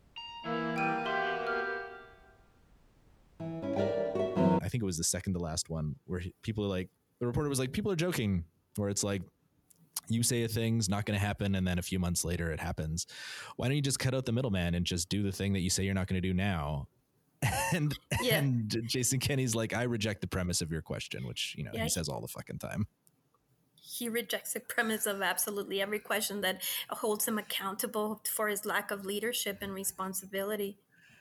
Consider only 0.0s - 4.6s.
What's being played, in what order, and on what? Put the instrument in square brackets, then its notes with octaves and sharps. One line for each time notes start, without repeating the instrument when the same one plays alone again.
[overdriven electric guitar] A#5
[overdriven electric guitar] E3 [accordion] A#3 [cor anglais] E4
[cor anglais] G3 [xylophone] G5 D#7
[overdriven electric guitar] B3 F#4 [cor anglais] G4 [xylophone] E5 C6
[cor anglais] G4 [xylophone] F6
[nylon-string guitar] E3
C#4 E4
A#4 D5 E5 G5
F#4 E5
F#2 E3 F#3 C4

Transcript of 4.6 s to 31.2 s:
I think it was the second to last one where he, people are like the reporter was like people are joking, where it's like you say a thing's not going to happen and then a few months later it happens why don't you just cut out the middleman and just do the thing that you say you're not going to do now and yeah. and jason kenney's like i reject the premise of your question which you know yeah. he says all the fucking time he rejects the premise of absolutely every question that holds him accountable for his lack of leadership and responsibility